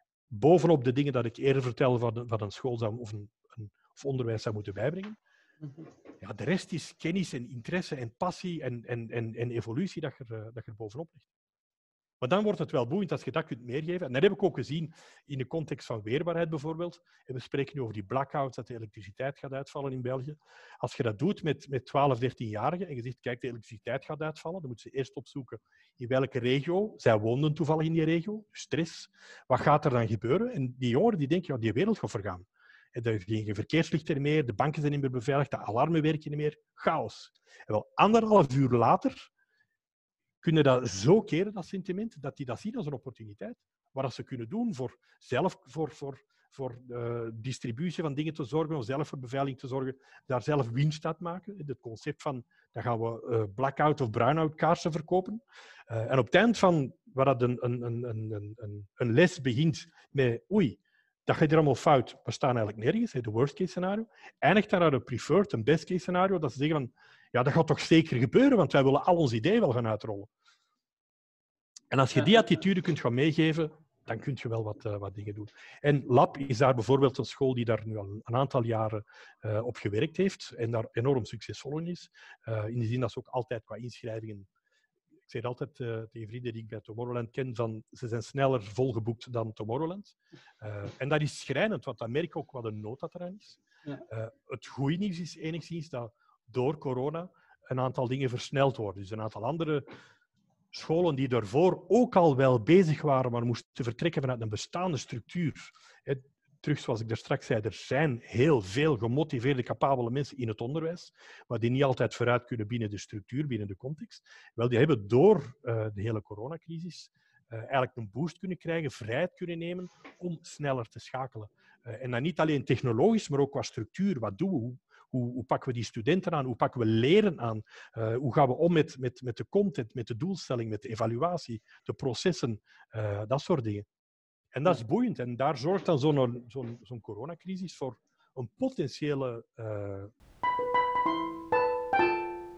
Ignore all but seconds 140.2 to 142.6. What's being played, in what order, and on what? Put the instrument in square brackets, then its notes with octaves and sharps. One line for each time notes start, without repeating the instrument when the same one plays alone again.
[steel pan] B5
B4
B5
B5
E4 C6
B4 A5
G5
F4 A5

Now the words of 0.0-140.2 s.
bovenop de dingen dat ik eerder vertelde van, van een school zou, of, een, een, of onderwijs zou moeten bijbrengen. Mhm. Ja, de rest is kennis en interesse en passie en, en, en, en evolutie dat je, er, dat je er bovenop ligt. Maar dan wordt het wel boeiend als je dat kunt meegeven. En dat heb ik ook gezien in de context van weerbaarheid bijvoorbeeld. En we spreken nu over die blackouts, dat de elektriciteit gaat uitvallen in België. Als je dat doet met, met 12, 13-jarigen en je zegt, kijk, de elektriciteit gaat uitvallen, dan moeten ze eerst opzoeken in welke regio. Zij woonden toevallig in die regio, stress. Wat gaat er dan gebeuren? En die jongeren die denken, ja, die wereld gaat vergaan. Er zijn geen verkeerslichten meer, de banken zijn niet meer beveiligd, de alarmen werken niet meer. Chaos. En wel anderhalf uur later kunnen dat zo keren, dat sentiment, dat die dat zien als een opportuniteit. Wat ze kunnen doen voor zelf voor, voor, voor uh, distributie van dingen te zorgen, om zelf voor beveiliging te zorgen, daar zelf winst uit maken. Het concept van, dan gaan we uh, blackout of brownout kaarsen verkopen. Uh, en op het eind van, waar dat een, een, een, een, een les begint met, oei, dat gaat hier allemaal fout. We staan eigenlijk nergens, de worst case scenario. Eindigt daar naar een preferred, een best case scenario, dat ze zeggen van, ja, dat gaat toch zeker gebeuren, want wij willen al ons idee wel gaan uitrollen. En als je die attitude kunt gaan meegeven, dan kun je wel wat, uh, wat dingen doen. En Lab is daar bijvoorbeeld een school die daar nu al een aantal jaren uh, op gewerkt heeft en daar enorm succesvol in is. Uh, in de zin dat ze ook altijd qua inschrijvingen ik zeg altijd tegen vrienden die ik bij Tomorrowland ken, van ze zijn sneller volgeboekt dan Tomorrowland. en dat is schrijnend, want dat merk ik ook wat een nood dat eraan is. Ja. het goede nieuws is enigszins dat door corona een aantal dingen versneld worden. Dus een aantal andere scholen die daarvoor ook al wel bezig waren, maar moesten vertrekken vanuit een bestaande structuur. Terug zoals ik daar straks zei, er zijn heel veel gemotiveerde, capabele mensen in het onderwijs, maar die niet altijd vooruit kunnen binnen de structuur, binnen de context. Wel, die hebben door uh, de hele coronacrisis uh, eigenlijk een boost kunnen krijgen, vrijheid kunnen nemen om sneller te schakelen. Uh, en dan niet alleen technologisch, maar ook qua structuur. Wat doen we? Hoe, hoe, pakken we die studenten aan? Hoe pakken we leren aan? Uh, hoe gaan we om met, met, met de content, met de doelstelling, met de evaluatie, de processen, uh, dat soort dingen. En dat is boeiend. En daar zorgt dan zo'n zo'n zo'n coronacrisis voor een potentiële uh,